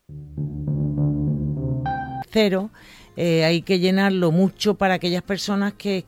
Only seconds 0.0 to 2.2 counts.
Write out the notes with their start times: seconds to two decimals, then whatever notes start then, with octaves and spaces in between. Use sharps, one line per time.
0.09 D2
0.38 D2
0.68 D2
0.98 D2
1.28 D2
1.57 C3
1.86 C2 G5